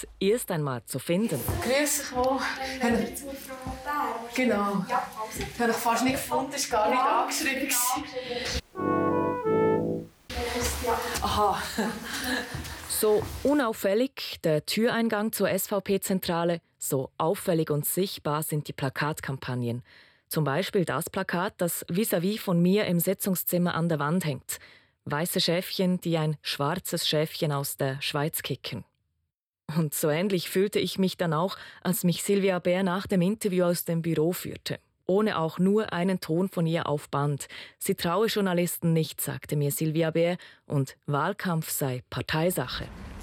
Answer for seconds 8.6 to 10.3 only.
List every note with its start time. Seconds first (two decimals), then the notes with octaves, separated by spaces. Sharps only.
8.75 G1 G2 E3 A3 F#4
9.10 B4
9.44 A1 G2 E3 A4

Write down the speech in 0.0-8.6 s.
erst einmal zu finden. Grüß dich wohl. Genau. Ja, ich habe fast nicht gefunden, war gar nicht angeschrieben.